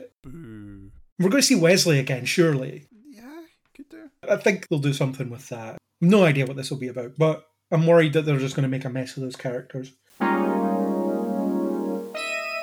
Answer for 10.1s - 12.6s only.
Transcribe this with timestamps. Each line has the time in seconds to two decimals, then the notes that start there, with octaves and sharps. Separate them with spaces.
10.20 G3 G#3 A#3 C#4 D#4 F4
12.14 D#5 E5 D#7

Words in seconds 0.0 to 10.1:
it. Boo. We're going to see Wesley again, surely. Yeah, could do. I think they'll do something with that. No idea what this will be about, but I'm worried that they're just going to make a mess of those characters